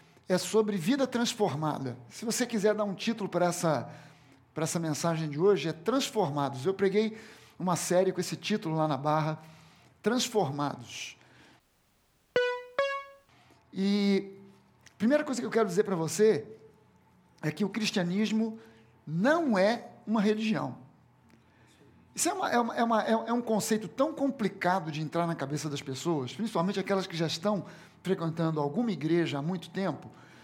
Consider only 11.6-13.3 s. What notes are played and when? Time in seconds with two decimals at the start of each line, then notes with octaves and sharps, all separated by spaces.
12.36 B4
12.79 C#5